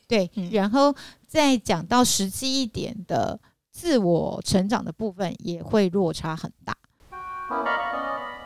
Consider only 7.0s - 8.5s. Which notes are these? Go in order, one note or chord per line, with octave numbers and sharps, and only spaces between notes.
F#4 G5
A#3 B3 C#4 E4
D5 D#5 F5 A#5 B5 C#6
C#6
B3 C#4 D5 D#5
B5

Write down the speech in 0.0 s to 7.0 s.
对，嗯、然后再讲到实际一点的自我成长的部分，也会落差很大。